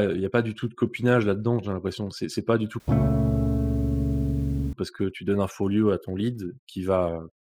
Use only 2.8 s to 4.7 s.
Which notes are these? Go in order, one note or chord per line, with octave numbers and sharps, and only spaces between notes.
C#2 A#2 C#3 A3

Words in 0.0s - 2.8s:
il y a pas du tout de copinage là-dedans j'ai l'impression. C'est c'est pas du tout